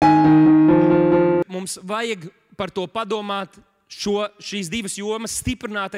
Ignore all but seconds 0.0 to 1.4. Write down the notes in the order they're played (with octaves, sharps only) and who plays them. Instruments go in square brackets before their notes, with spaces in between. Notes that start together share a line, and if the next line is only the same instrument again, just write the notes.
[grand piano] D#3 G#5
D#3
D#3
F3
F3
F3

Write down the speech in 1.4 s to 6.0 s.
mums vajag par to padomāt, šo, šīs divas jomas stiprināt